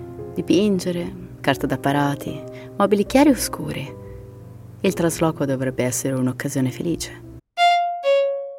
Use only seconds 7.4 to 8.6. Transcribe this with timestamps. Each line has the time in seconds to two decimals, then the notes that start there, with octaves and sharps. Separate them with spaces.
7.58 F5
8.03 C#5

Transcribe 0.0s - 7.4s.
dipingere, carta d'apparati, mobili chiari o scuri. Il trasloco dovrebbe essere un'occasione felice,